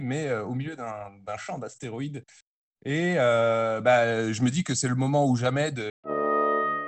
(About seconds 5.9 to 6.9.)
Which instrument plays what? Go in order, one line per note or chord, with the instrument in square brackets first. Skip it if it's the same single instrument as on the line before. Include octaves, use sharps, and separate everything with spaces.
[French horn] D2 [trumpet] D#5